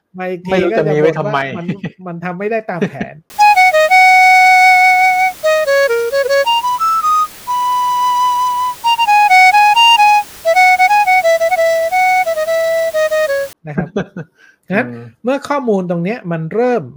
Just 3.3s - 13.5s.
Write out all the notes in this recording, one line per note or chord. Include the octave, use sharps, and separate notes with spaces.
G#5
F#5
D#5
F#5
D#5
C#5
A#4
C#5
B4
C#5
A#5
B5
E6
D#6
B5
A#5
A#5
G#5
F#5
G#5
A#5
G#5
E5
F#5
F#5
G#5
F#5
E5
E5
F#5
E5
F#5
E5
D#5
E5
D#5
D#5
C#5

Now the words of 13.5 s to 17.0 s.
นะครับงั้นเมื่อข้อมูลตรงนี้มันเริ่ม